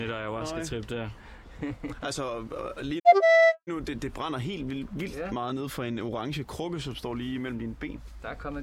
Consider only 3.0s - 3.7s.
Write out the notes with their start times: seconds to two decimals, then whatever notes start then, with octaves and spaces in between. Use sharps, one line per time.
3.05 F5
3.13 G4
3.21 E5